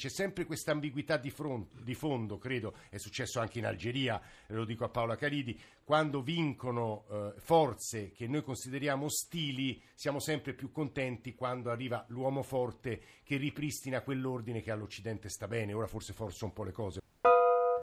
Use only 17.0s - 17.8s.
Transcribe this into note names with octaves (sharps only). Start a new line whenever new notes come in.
B4 F5 D#6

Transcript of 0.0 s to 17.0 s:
C'è sempre questa ambiguità di, di, fondo, credo, è successo anche in Algeria, lo dico a Paola Caridi, quando vincono eh, forze che noi consideriamo ostili, siamo sempre più contenti quando arriva l'uomo forte che ripristina quell'ordine che all'Occidente sta bene. Ora forse forza un po' le cose.